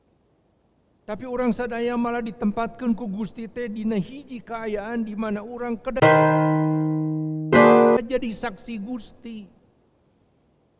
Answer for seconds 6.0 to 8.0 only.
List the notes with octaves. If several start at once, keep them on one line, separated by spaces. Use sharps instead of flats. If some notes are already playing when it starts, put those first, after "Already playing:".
D#3 B4 C5
A#3 D4 F#4 G#4 B4 C5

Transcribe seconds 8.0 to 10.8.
jadi saksi Gusti.